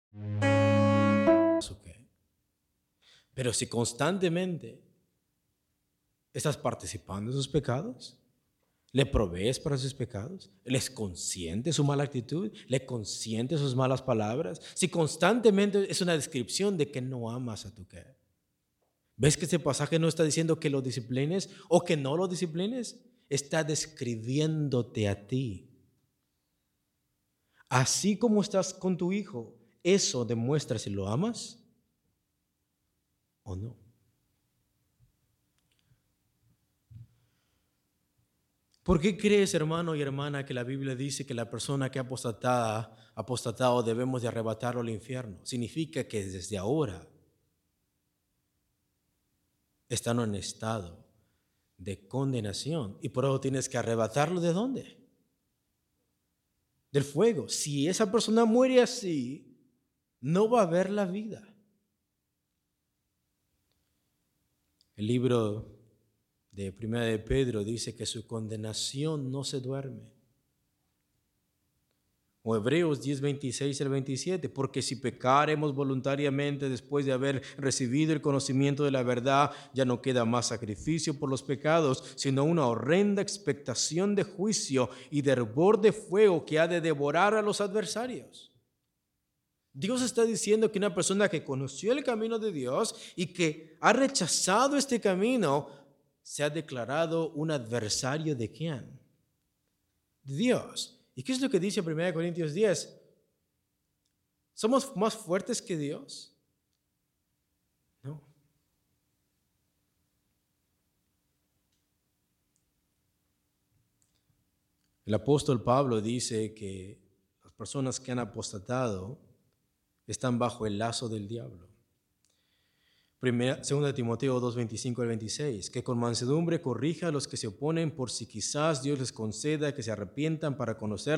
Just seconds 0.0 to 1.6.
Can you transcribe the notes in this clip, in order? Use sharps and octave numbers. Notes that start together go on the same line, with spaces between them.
G#2
C#4
E4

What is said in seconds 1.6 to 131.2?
su qué pero si constantemente estás participando en sus pecados, le provees para sus pecados, les consiente su mala actitud, le consiente sus malas palabras, si constantemente es una descripción de que no amas a tu que. ¿Ves que este pasaje no está diciendo que lo disciplines o que no lo disciplines? Está describiéndote a ti. Así como estás con tu hijo, eso demuestra si lo amas o no. ¿Por qué crees, hermano y hermana, que la Biblia dice que la persona que ha apostatado debemos de arrebatarlo al infierno? Significa que desde ahora están en estado de condenación y por eso tienes que arrebatarlo de dónde? Del fuego. Si esa persona muere así, no va a haber la vida. El libro de Primera de Pedro dice que su condenación no se duerme. O Hebreos 10, 26 al 27, porque si pecaremos voluntariamente después de haber recibido el conocimiento de la verdad, ya no queda más sacrificio por los pecados, sino una horrenda expectación de juicio y de hervor de fuego que ha de devorar a los adversarios. Dios está diciendo que una persona que conoció el camino de Dios y que ha rechazado este camino, se ha declarado un adversario de quién? De Dios. ¿Y qué es lo que dice 1 Corintios 10? ¿Somos más fuertes que Dios? No. El apóstol Pablo dice que las personas que han apostatado están bajo el lazo del diablo. Segunda Timoteo 2, 25 al 26, que con mansedumbre corrija a los que se oponen por si quizás Dios les conceda que se arrepientan para conocer